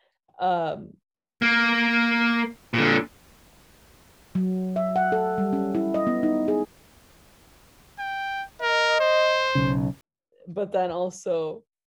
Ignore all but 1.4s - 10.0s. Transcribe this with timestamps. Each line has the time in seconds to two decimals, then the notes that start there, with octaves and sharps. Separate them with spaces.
1.42 A#3
2.74 A#2 D3
4.35 F#3
4.76 E5
4.96 F#5
5.12 A4
5.38 G3
5.53 C#4
5.75 E4
5.94 D#5
6.07 B3
6.23 D#4
6.48 G#4
7.99 G5
8.61 A#4 D#5
9.00 C5
9.55 B1 C#3